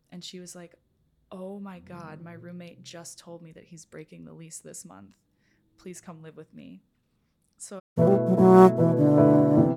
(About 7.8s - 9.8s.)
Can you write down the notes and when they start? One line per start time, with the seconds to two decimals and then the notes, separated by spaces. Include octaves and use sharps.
7.97 B2 E3 A3 E4 B4
8.07 G3
8.27 F#3
8.37 B2 F#3 A3 E4 B4
8.78 B2 E3 A3 E4 B4
8.97 D3
9.17 B2 A3 E4 B4
9.57 C3 E3 B3